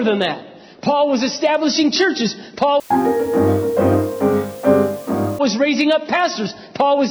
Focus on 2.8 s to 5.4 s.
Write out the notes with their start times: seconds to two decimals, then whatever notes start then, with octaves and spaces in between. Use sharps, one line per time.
2.90 C3 F3 C4 G#5
3.05 A#4
3.19 A#4
3.33 G1 G2 F3 C4 D#4 A#4
3.62 A#4
3.77 G1 G2 F3 C4 D#4 C5
4.20 G2 D3 G#3 C4 G4
4.63 G2 D3 G#3 C4 G4 D5
5.07 G#1 G2 F3 A#3 D#4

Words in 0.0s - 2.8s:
than that. Paul was establishing churches. Paul